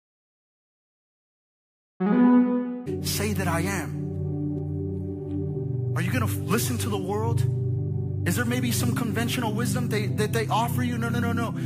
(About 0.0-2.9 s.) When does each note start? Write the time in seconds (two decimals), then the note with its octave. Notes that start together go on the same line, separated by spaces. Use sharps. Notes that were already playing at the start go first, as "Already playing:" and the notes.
2.00 F#3
2.06 G#3
2.12 B3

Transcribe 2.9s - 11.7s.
say that I am? Are you going to listen to the world? Is there maybe some conventional wisdom they, that they offer you? No, no, no, no.